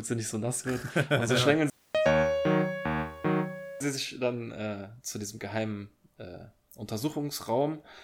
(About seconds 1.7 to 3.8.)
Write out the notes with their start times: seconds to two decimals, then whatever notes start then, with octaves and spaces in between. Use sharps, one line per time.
1.95 D#5
2.06 D#2 C#5
2.45 D#3 F#3
2.85 D#2
3.24 D#3 F#3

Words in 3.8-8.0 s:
sie sich dann äh, zu diesem geheimen äh, Untersuchungsraum